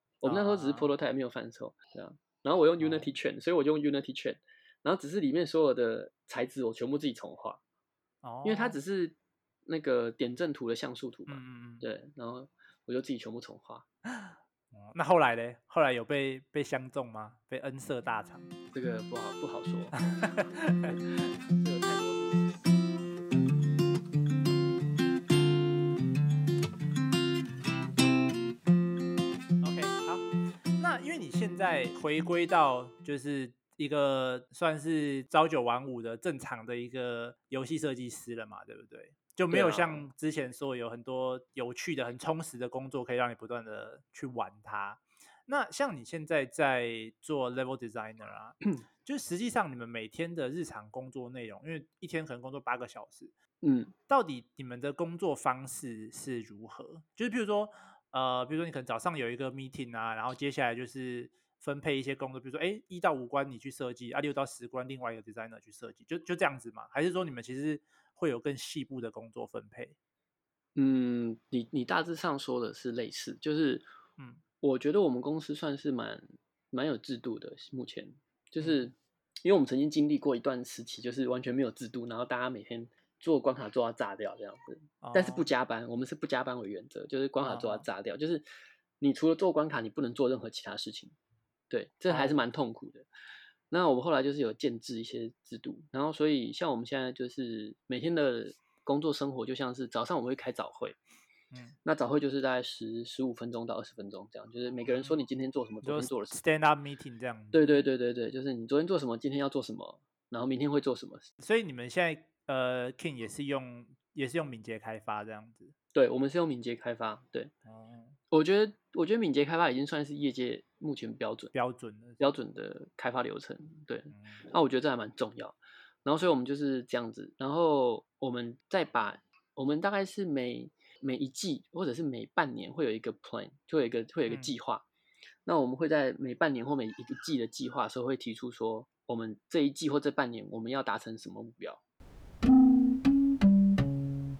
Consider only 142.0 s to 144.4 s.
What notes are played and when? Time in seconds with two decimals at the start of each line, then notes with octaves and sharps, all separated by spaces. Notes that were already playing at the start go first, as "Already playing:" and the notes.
142.43 A#3 C4
143.05 C#4
143.41 G3
143.78 C#3